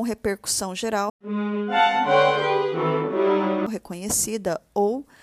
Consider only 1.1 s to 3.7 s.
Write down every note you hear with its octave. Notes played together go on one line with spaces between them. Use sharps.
G#3
C4 F5 F#5 A5
D3 B4 C#5 F#5 G5 C6
G4 G#4 B4
D#3 E3 C4 F#4 A4
F#3 G3 D#4 E4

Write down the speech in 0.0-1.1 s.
repercussão geral